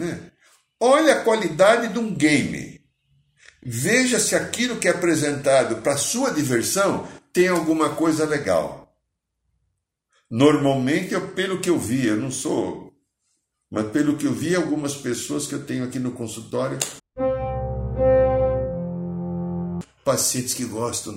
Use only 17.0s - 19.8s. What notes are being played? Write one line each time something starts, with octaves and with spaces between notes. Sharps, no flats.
C2 A#2 C4
C4
F2 C3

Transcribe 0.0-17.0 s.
né? Olha a qualidade de um game. Veja se aquilo que é apresentado para sua diversão tem alguma coisa legal. Normalmente, pelo que eu vi, eu não sou mas pelo que eu vi, algumas pessoas que eu tenho aqui no consultório,